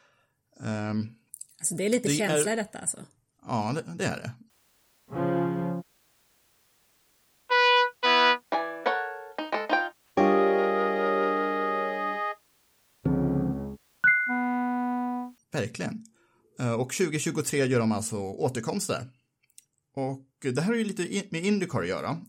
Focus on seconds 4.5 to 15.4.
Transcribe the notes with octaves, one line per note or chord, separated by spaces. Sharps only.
C#3 F3
B4
B3 E4 B4
E3 D5 G#5
A4 A#4 C#5 F#5
D#4
G#3 A4
D#4 F4 G5
G3 D4 F4 G4 G#4 A#4 C#5 D#5
C#2 D3 F3 C4
F#6 C7
B3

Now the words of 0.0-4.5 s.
Um, alltså det är lite det känsla i detta alltså? Ja, det, det, är det.